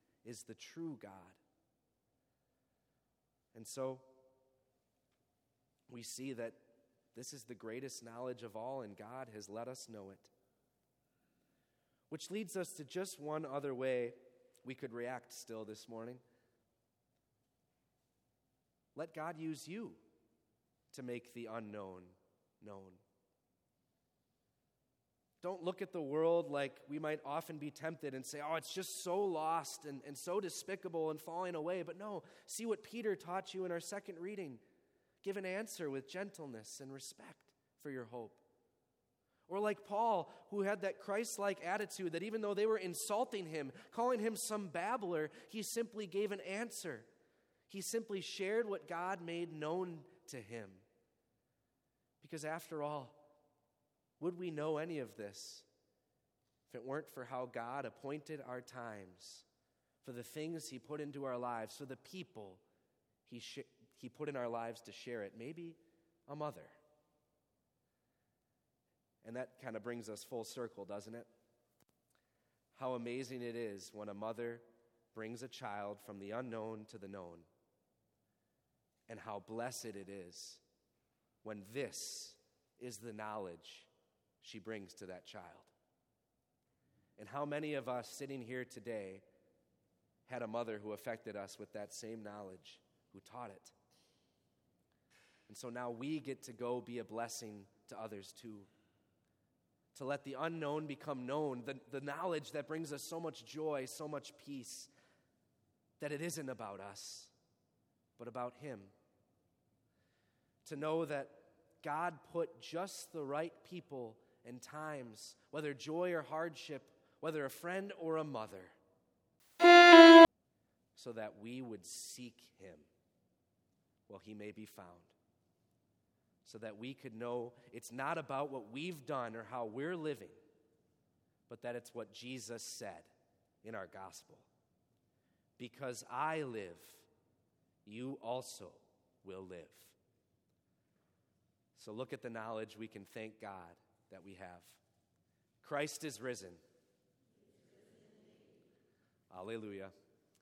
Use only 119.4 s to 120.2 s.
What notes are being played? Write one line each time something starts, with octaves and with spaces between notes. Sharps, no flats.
F4
E4